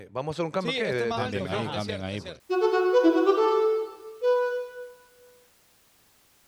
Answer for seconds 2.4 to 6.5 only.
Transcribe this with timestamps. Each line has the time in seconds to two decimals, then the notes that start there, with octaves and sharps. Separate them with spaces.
2.50 F#4
2.60 A4
2.71 F#4
2.93 B4
3.03 E4
3.14 F#4
3.25 G4
3.36 A4
4.22 B4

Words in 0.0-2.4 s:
Vamos a hacer un cambio. Sí, ¿qué? este De- más de- alto. Cambien ahí, Ajá, cambien cierto, ahí, es pues.